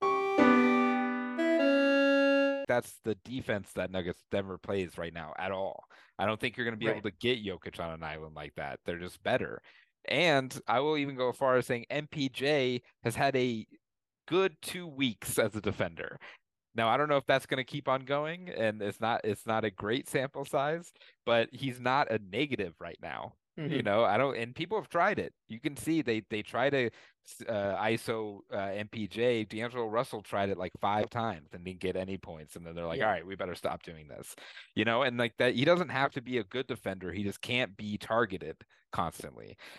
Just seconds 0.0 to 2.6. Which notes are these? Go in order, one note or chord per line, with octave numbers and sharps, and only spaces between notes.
G4 C#6
B3 D4
E4
C#4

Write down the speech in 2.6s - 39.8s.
that's the defense that Nuggets Denver plays right now at all. I don't think you're going to be able to get Jokic on an island like that. They're just better. And I will even go as far as saying MPJ has had a good two weeks as a defender. Now, I don't know if that's going to keep on going, and it's not it's not a great sample size, but he's not a negative right now. You hmm know, I don't, and people have tried it. You can see they they try to uh, ISO uh, MPJ. D'Angelo Russell tried it like five times and didn't get any points, and then they're like, "All Yeah. right, we better stop doing this." You know, and like that, he doesn't have to be a good defender. He just can't be targeted constantly,